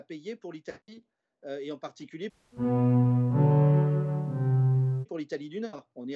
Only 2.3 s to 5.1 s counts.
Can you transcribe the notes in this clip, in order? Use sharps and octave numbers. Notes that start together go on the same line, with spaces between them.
B2 B3
D3 F#3
C3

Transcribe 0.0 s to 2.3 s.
à payer pour l'Italie et en particulier